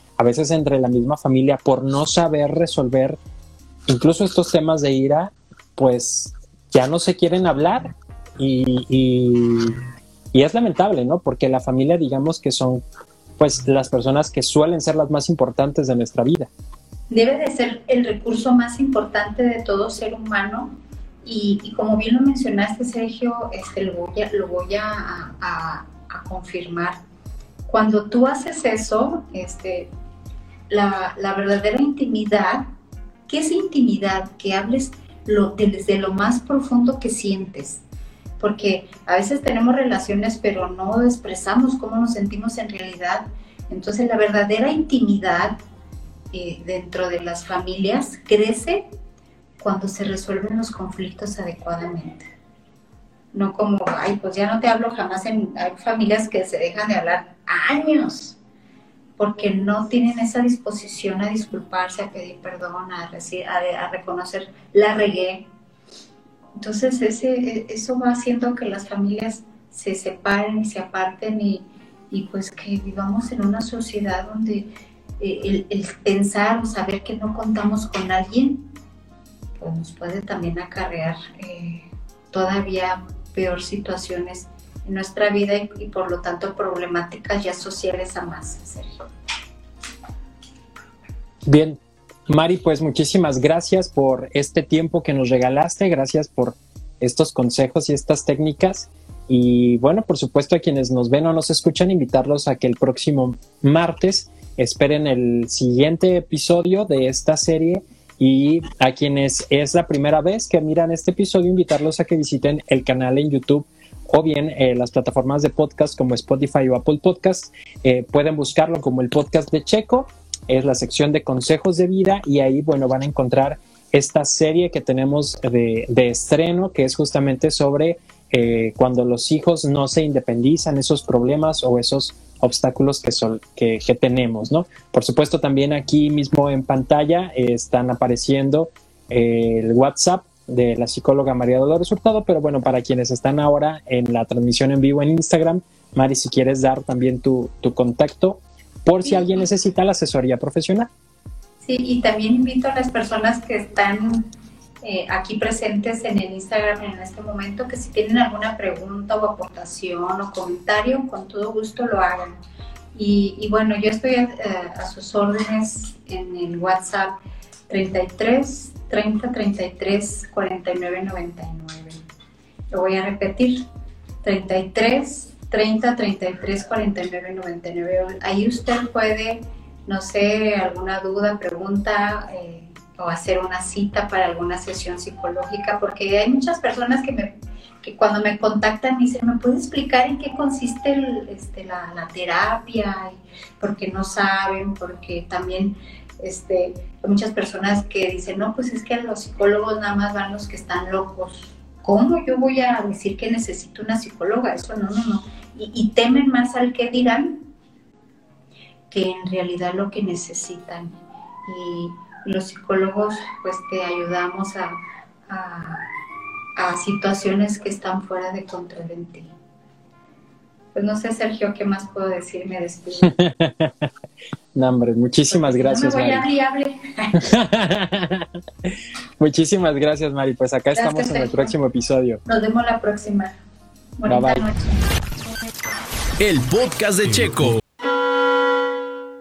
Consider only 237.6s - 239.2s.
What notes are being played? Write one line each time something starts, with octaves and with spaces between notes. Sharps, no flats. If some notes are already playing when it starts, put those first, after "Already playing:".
C#4 B4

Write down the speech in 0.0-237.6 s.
a veces entre la misma familia, por no saber resolver incluso estos temas de ira, pues ya no se quieren hablar y, y es lamentable, ¿no? Porque la familia, digamos que son pues las personas que suelen ser las más importantes de nuestra vida. Debe de ser el recurso más importante de todo ser humano y, como bien lo mencionaste, Sergio, este, lo voy, a, lo voy a, a, confirmar. Cuando tú haces eso, este, la, la, verdadera intimidad, ¿qué es intimidad? Que hables lo, desde lo más profundo que sientes. Porque a veces tenemos relaciones, pero no expresamos cómo nos sentimos en realidad. Entonces la verdadera intimidad eh, dentro de las familias crece cuando se resuelven los conflictos adecuadamente. No como, ay, pues ya no te hablo jamás. En, hay familias que se dejan de hablar años porque no tienen esa disposición a disculparse, a pedir perdón, a, a, reconocer la regué. Entonces ese, eso va haciendo que las familias se separen y se aparten y, y pues que vivamos en una sociedad donde eh, el, pensar o saber que no contamos con alguien, pues nos puede también acarrear eh, todavía peor situaciones en nuestra vida y, por lo tanto problemáticas ya sociales a más, Sergio. Bien, Mari, pues muchísimas gracias por este tiempo que nos regalaste, gracias por estos consejos y estas técnicas. Y bueno, por supuesto a quienes nos ven o nos escuchan, invitarlos a que el próximo martes esperen el siguiente episodio de esta serie y a quienes es la primera vez que miran este episodio, invitarlos a que visiten el canal en YouTube o bien eh, las plataformas de podcast como Spotify o Apple Podcast. Eh, pueden buscarlo como el podcast de Checo, es la sección de consejos de vida y ahí, bueno, van a encontrar esta serie que tenemos de, de estreno, que es justamente sobre eh, cuando los hijos no se independizan, esos problemas o esos obstáculos que, son, que, tenemos, ¿no? Por supuesto, también aquí mismo en pantalla están apareciendo eh, el WhatsApp de la psicóloga María Dolores Hurtado, pero bueno, para quienes están ahora en la transmisión en vivo en Instagram, Mari, si quieres dar también tu, tu contacto por si alguien necesita la asesoría profesional. Sí, y también invito a las personas que están eh, aquí presentes en el Instagram en este momento, que si tienen alguna pregunta o aportación o comentario, con todo gusto lo hagan. Y, bueno, yo estoy a, a, sus órdenes en el WhatsApp 33 30 33 49 99. Lo voy a repetir, 33 30 33 49 99. Ahí usted puede, no sé, alguna duda, pregunta. Eh, o hacer una cita para alguna sesión psicológica, porque hay muchas personas que, me, que cuando me contactan dicen, ¿me puede explicar en qué consiste este, la, terapia? Porque no saben, porque también este, hay muchas personas que dicen, no, pues es que los psicólogos nada más van los que están locos. ¿Cómo yo voy a decir que necesito una psicóloga? Eso no, no, no. Y, y temen más al que dirán que en realidad lo que necesitan. Y, los psicólogos pues te ayudamos a, a, situaciones que están fuera de control en ti. Pues no sé, Sergio, ¿qué más puedo decir? Me despido. no, hombre, muchísimas gracias. No me voy a muchísimas gracias, Mari. Pues acá estamos en el próximo episodio. Nos vemos la próxima. Buenas noches. El podcast de, el Checo.